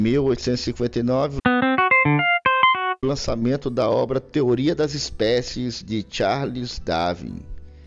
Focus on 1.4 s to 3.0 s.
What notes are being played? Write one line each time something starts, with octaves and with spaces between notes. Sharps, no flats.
B3
C4
F#4
C5
D3
F5
C5
C6
F#4